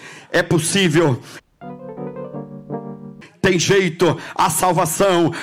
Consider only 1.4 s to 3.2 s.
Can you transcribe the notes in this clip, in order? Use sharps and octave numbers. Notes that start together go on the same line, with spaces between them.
D3 F#3 B3 F5
B4
C5
A4
D3 F#3 B3 A#4
B4
C5
D5
D3 G3 A#3 C#5
D3 G3 A#3